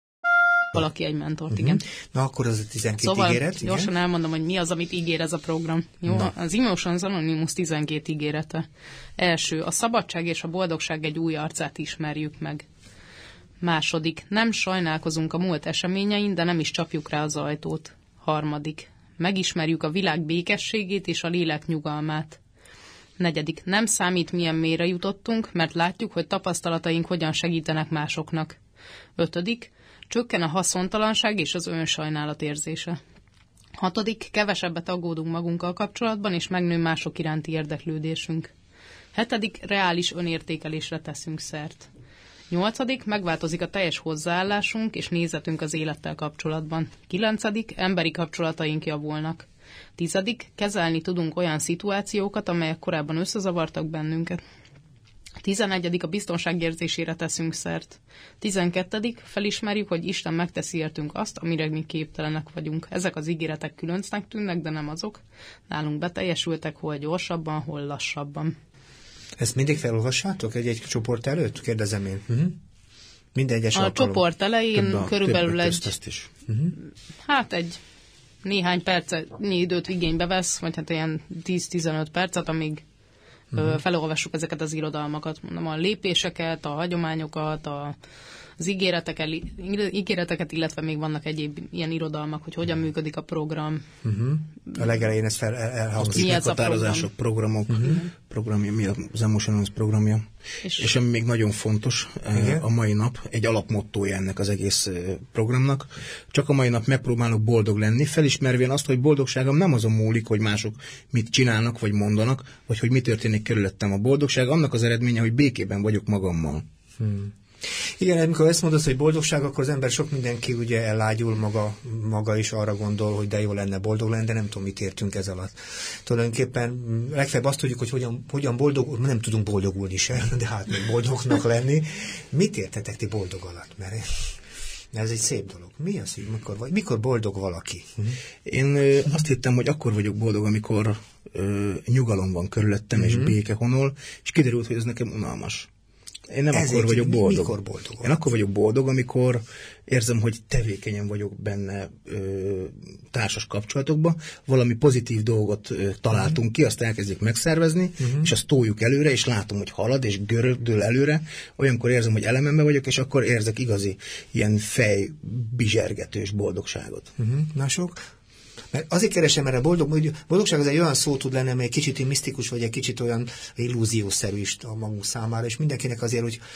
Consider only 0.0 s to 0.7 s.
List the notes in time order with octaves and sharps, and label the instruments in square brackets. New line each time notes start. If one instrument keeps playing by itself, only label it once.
[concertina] F5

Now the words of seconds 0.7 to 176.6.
valaki egy mentort, uh-huh. igen. Na akkor az a 12 szóval ígéret, gyorsan igen? elmondom, hogy mi az, amit ígér ez a program. Jó? Na. Az Emotions Anonymous 12 ígérete. Első, a szabadság és a boldogság egy új arcát ismerjük meg. Második, nem sajnálkozunk a múlt eseményein, de nem is csapjuk rá az ajtót. Harmadik, megismerjük a világ békességét és a lélek nyugalmát. Negyedik, nem számít, milyen mélyre jutottunk, mert látjuk, hogy tapasztalataink hogyan segítenek másoknak. Ötödik, Csökken a haszontalanság és az önsajnálat érzése. Hatodik, kevesebbet aggódunk magunkkal kapcsolatban, és megnő mások iránti érdeklődésünk. Hetedik, reális önértékelésre teszünk szert. Nyolcadik, megváltozik a teljes hozzáállásunk és nézetünk az élettel kapcsolatban. Kilencedik, emberi kapcsolataink javulnak. Tizedik, kezelni tudunk olyan szituációkat, amelyek korábban összezavartak bennünket. 11. a biztonságérzésére teszünk szert. 12. felismerjük, hogy Isten megteszi értünk azt, amire mi képtelenek vagyunk. Ezek az ígéretek különcnek tűnnek, de nem azok. Nálunk beteljesültek, hol gyorsabban, hol lassabban. Ezt mindig felolvassátok egy-egy csoport előtt? Kérdezem én. Uh-huh. Minden egyes A alkalom. csoport elején több, körülbelül egy... Ezt is. Uh-huh. Hát egy néhány percnyi időt igénybe vesz, vagy hát ilyen 10-15 percet, amíg uh-huh. felolvassuk ezeket az irodalmakat, mondom, a lépéseket, a hagyományokat, a, az ígéreteket, ígéreteket, illetve még vannak egyéb ilyen irodalmak, hogy hogyan működik a program. Uh-huh. A legelején ez fel el, elhangzik. A program? programok, uh-huh. programja, mi az Emotions programja. És, és ami még nagyon fontos Igen. a mai nap, egy alapmottója ennek az egész programnak, csak a mai nap megpróbálok boldog lenni, felismervén azt, hogy boldogságom nem azon múlik, hogy mások mit csinálnak, vagy mondanak, vagy hogy mi történik körülöttem. A boldogság annak az eredménye, hogy békében vagyok magammal. Hmm. Igen, amikor ezt mondod, hogy boldogság, akkor az ember sok mindenki ugye ellágyul maga, maga is arra gondol, hogy de jó lenne boldog lenni, de nem tudom, mit értünk ez alatt. Tulajdonképpen legfeljebb azt tudjuk, hogy hogyan, hogyan boldog, nem tudunk boldogulni se, de hát még boldognak lenni. Mit értetek ti boldog alatt? Mert ez egy szép dolog. Mi az, hogy mikor, vagy, mikor boldog valaki? Én ö, azt hittem, hogy akkor vagyok boldog, amikor ö, nyugalom van körülöttem, uh-huh. és mhm. béke honol, és kiderült, hogy ez nekem unalmas. Én nem Ezért akkor vagyok boldog. Mikor boldog? Én akkor vagyok boldog, amikor érzem, hogy tevékenyen vagyok benne ö, társas kapcsolatokban, valami pozitív dolgot ö, találtunk uh-huh. ki, azt elkezdjük megszervezni, uh-huh. és azt toljuk előre, és látom, hogy halad, és görögdől előre, olyankor érzem, hogy elemembe vagyok, és akkor érzek igazi ilyen fej bizsergetős boldogságot. Uh-huh. Mások? Mert azért keresem erre boldog, hogy boldogság az egy olyan szó tud lenni, amely egy kicsit misztikus, vagy egy kicsit olyan illúziószerű is a magunk számára, és mindenkinek azért, hogy